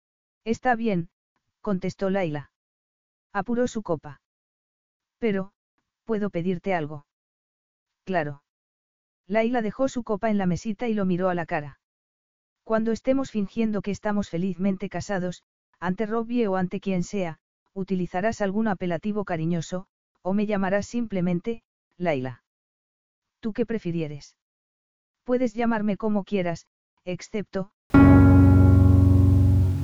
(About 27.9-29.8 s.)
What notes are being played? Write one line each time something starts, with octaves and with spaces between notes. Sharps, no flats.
C#2 F#2 A#2 C#4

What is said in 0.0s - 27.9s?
Está bien, contestó Laila. Apuró su copa. Pero, ¿puedo pedirte algo? Claro. Laila dejó su copa en la mesita y lo miró a la cara. Cuando estemos fingiendo que estamos felizmente casados, ante Robbie o ante quien sea, utilizarás algún apelativo cariñoso, o me llamarás simplemente, Laila. ¿Tú qué prefirieres? Puedes llamarme como quieras, excepto,